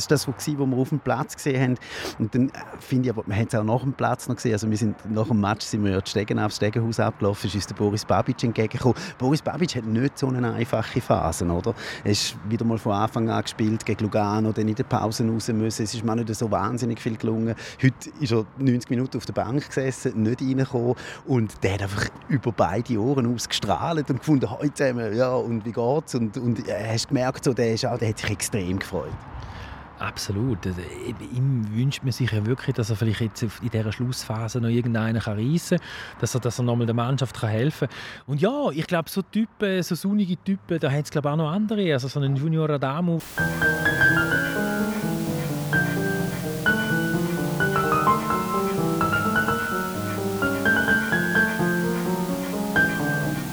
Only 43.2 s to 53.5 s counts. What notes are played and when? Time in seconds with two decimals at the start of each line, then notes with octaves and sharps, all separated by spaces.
43.38 E2 G6
43.62 D#3 G6
43.85 C2 G#6
44.01 G6
44.09 E3
44.17 F6
44.31 C#4 F#6
44.56 G#3
44.79 A3
45.02 E3
45.26 G1
45.49 D3
45.73 A#1 G6
45.96 G3
46.19 F1
46.44 D#3
46.66 A3 F#6
46.90 E3
47.13 F3
47.37 D3
47.60 G3 F#6
47.76 E6
47.83 D#3
47.92 D#6
48.07 A3 C6
48.30 F#3 E6
48.54 G3
48.78 E3
49.01 G#2 E6
49.13 F6
49.25 A3
49.36 F#6
49.47 A#3 E6
49.71 F#3
49.95 G#2
50.18 G3
50.42 C#4 F6
50.65 A3 G6
50.76 F#6
50.88 A3 G6
51.12 F3 G#6
51.35 A3 G6
51.59 F3
51.83 A#3
52.06 F#3
52.29 C#4
52.53 G#3
52.76 A1 G6
52.99 D3
53.23 B1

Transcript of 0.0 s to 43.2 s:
war das, was wir auf dem Platz gesehen haben. Und dann äh, finde ich, aber man hat es auch nach dem Platz noch gesehen. Also wir sind, nach dem Match sind wir ja Stegen aufs Stegenhaus abgelaufen, ist uns der Boris Babic entgegengekommen. Boris Babic hat nicht so eine einfache Phase, oder? Er ist wieder mal von Anfang an gespielt gegen Lugano, dann in der Pause raus müssen. Es ist mir nicht so wahnsinnig viel gelungen. Heute ist er 90 Minuten auf der Bank gesessen, nicht reingekommen und der hat einfach über beide Ohren ausgestrahlt und gefunden, heute zusammen, ja, und wie geht's? Und, und äh, hast gemerkt, so, der, ist auch, der hat sich extrem gefreut. Absolut. Also, ihm wünscht man sich ja wirklich, dass er vielleicht jetzt in dieser Schlussphase noch irgendeinen reissen kann, dass er, dass er nochmal der Mannschaft kann helfen kann. Und ja, ich glaube, so Typen, so sonnige Typen, da hat es glaube auch noch andere. Also so ein Junior Adamo,